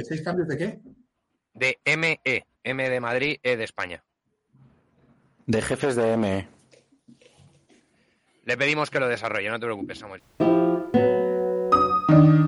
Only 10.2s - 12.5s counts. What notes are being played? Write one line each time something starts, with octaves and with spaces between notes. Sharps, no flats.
F3 E4 G4
F#3 B3
D#6
D#3 D4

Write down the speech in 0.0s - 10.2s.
¿Seis cambios de qué? De ME, M de Madrid, E de España. De jefes de ME. Le pedimos que lo desarrolle, no te preocupes, Samuel.